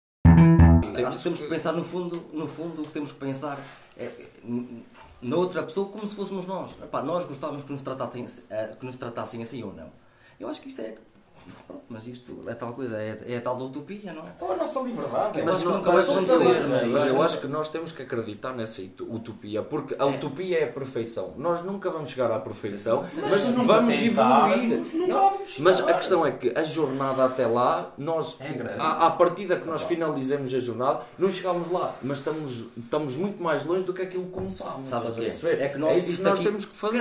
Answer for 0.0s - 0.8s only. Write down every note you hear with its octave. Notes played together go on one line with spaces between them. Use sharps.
E2
E3
E2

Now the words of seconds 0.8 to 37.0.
o quê? Acho que temos que pensar no fundo, no fundo o que temos que pensar é, é, na outra pessoa como se fôssemos nós. Epá, nós gostávamos que nos, tratassem, eh, que nos tratassem assim ou não. Eu acho que isto é. Pronto, mas isto é tal coisa, é, é a tal da utopia, não é? É a nossa liberdade. Mas é não a vai nossa acontecer, liberdade. não é? Mas eu acho que nós temos que acreditar nessa ut- utopia, porque a utopia é a perfeição. Nós nunca vamos chegar à perfeição, mas nunca vamos tentarmos, evoluir. nunca vamos chegar. Mas a questão é que a jornada até lá, nós, É à, à partida que nós finalizemos a jornada, não chegámos lá, mas estamos, estamos muito mais longe do que aquilo que começámos. Sabes o que é? É que nós, isso que isto nós aqui, temos que fazer.